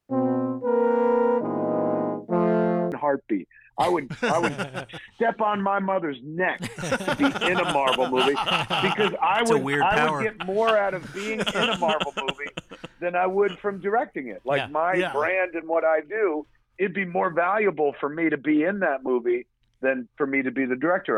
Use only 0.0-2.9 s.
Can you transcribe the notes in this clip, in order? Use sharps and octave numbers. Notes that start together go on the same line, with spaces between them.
B2 C4
A#3 C4 A#4 B4
A#2 E3 G#3 B3 C4 D#4
F3 A3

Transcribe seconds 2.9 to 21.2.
heartbeat, I would I would step on my mother's neck to be in a Marvel movie because I would I power. would get more out of being in a Marvel movie than I would from directing it. Like Yeah. my Yeah. brand and what I do, it'd be more valuable for me to be in that movie than for me to be the director